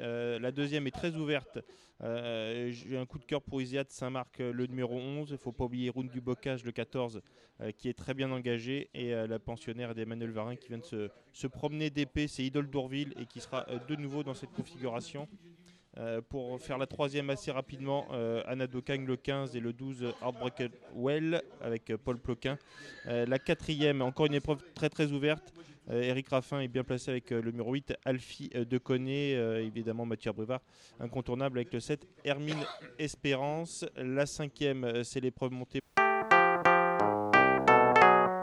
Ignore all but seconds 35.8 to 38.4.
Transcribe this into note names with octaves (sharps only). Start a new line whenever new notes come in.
A3 G4
F3 G4
F3 G4
G#2
C2 G4
B2 A4
A4
F#3 G#4